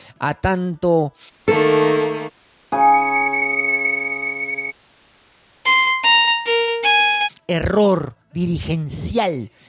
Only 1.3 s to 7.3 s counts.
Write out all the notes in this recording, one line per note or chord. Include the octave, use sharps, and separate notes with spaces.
D#3 A3 A#3 A4
C#3 G#4 G#5 C#7
C6
A#5
A#4
G#5